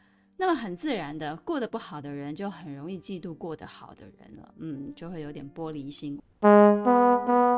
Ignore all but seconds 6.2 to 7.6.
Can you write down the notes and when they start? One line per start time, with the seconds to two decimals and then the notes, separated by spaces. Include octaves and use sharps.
6.44 G#3
6.86 B3
7.27 B3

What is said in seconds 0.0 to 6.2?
那么很自然的，过得不好的人就很容易嫉妒过得好的人了，嗯，就会有点玻璃心。